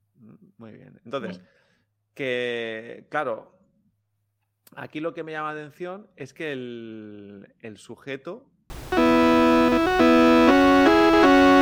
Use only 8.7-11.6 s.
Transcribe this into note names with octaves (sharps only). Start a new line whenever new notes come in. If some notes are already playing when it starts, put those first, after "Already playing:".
F#4
B3 E4
E4
F#4
B3 E4
C#4 F#4
E4 G#4
G#4
C#4 F#4